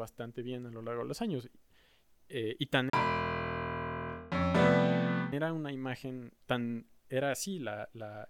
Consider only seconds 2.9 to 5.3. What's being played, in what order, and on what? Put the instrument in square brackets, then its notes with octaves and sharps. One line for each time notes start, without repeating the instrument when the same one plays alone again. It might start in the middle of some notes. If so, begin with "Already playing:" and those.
[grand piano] E1 B5 D7
F2 C#4
C3 F3 G3 A3 B3 B4